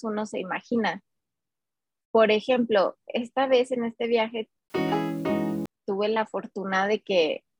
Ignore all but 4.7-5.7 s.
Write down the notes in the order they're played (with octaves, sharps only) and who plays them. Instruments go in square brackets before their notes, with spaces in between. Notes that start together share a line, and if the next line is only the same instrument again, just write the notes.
[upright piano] E3 G#3 C#4 [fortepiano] D#4 F#4
[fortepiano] E4 G#4
[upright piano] E3 G#3 C#4 [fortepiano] D#4 F#4